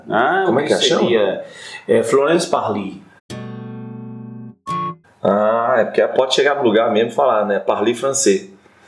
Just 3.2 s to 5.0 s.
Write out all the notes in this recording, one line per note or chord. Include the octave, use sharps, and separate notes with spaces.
B2 G3 A3
A#2 D3 F3 C#6